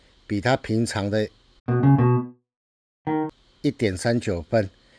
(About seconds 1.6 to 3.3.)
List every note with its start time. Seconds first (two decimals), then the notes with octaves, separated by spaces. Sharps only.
1.68 B2
1.83 C#3
1.98 B2
3.07 D#3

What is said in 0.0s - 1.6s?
比他平常的